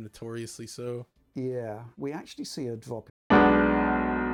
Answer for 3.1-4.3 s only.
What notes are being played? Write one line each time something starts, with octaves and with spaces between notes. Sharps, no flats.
B1 B2 G#3 B3 D4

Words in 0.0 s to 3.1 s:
notoriously so. yeah, we actually see a drop